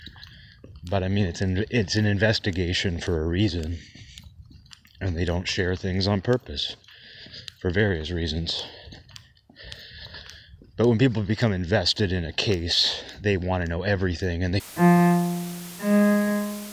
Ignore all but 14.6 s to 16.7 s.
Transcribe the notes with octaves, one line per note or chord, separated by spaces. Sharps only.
F3
G#3